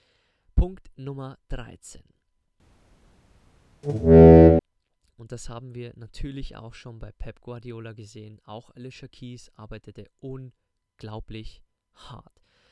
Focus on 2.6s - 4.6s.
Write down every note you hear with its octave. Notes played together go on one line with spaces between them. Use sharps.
D3
A2
E2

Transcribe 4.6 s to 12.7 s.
Und das haben wir natürlich auch schon bei Pep Guardiola gesehen. Auch Alicia Keys arbeitete unglaublich hart.